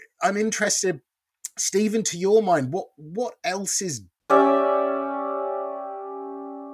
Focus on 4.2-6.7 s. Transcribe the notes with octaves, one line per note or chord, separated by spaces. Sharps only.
C#4 G4 D5 E5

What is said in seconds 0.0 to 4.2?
I'm interested Stephen, to your mind, what what else is